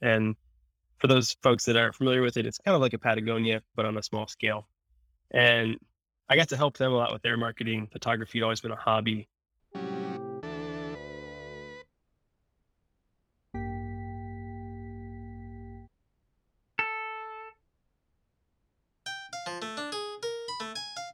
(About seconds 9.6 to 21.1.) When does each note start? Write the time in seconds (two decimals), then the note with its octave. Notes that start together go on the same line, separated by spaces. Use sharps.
9.75 A2 C3 F#3 G3 C#4 G4
10.43 D2 E3 D4 A4
10.95 B4
13.54 A1 G2 A#3 G4 G5 B6
16.79 A4
19.06 G5
19.33 F5
19.46 F3
19.62 A3
19.77 D4
19.92 G#4
20.23 A#4
20.48 B5
20.60 A3
20.76 G#5
20.97 F5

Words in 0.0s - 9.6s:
And for those folks that aren't familiar with it, it's kind of like a Patagonia, but on a small scale. And I got to help them a lot with their marketing. Photography had always been a hobby.